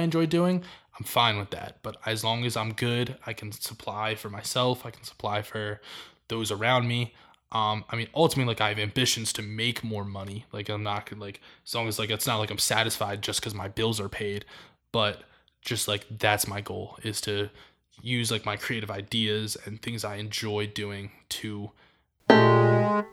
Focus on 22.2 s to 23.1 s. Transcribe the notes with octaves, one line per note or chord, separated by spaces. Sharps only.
A#2 G#3 A3 G4